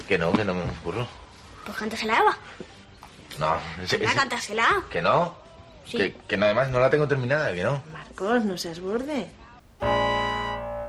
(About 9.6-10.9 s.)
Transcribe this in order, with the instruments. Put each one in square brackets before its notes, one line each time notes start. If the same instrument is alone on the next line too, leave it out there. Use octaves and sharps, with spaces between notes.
[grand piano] A#1 [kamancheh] G#3 B5